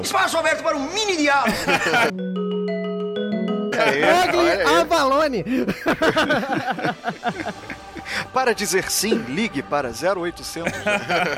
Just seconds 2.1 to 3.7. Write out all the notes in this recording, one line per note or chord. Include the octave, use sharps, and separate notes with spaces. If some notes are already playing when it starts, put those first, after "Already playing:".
Already playing: F#3
B4
G#4
G#4
E5
G#4
G#4
G#3 B4
F#3 A3 E5
G#3 B3 G#4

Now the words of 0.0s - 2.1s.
Espaço aberto para um mini diálogo.